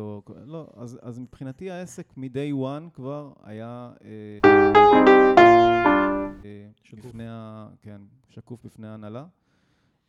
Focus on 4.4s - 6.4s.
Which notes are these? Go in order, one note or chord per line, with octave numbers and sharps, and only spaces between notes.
G#2 G4
G#4
G3 C4 D#4
G4
A#2 F4
G3 D4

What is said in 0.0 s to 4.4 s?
או... לא, אז, אז מבחינתי העסק מ-day one כבר היה uh,